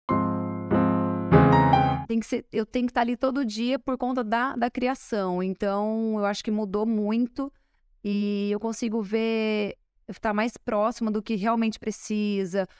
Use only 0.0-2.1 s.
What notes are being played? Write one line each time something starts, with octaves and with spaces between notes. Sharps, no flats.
G#2 F3 C4 C6
G#2 F3 C4
E2 C#3 E3 G#3 C4
A#5
G5